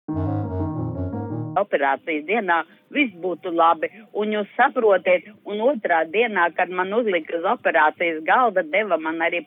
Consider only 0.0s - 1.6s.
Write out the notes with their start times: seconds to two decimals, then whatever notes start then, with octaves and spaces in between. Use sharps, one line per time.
0.08 D#3
0.14 F#2
0.26 G#2 C#4
0.43 F#2 A#3
0.59 D#3
0.72 A#2
0.78 F2
0.95 F#2 C#4
1.12 G#2 A#3
1.30 A#2 D#3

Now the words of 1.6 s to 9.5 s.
operācijas dienā viss būtu labi. Un jūs saprotiet, un otrā dienā, kad man uzlika uz operācijas galda, deva man arī,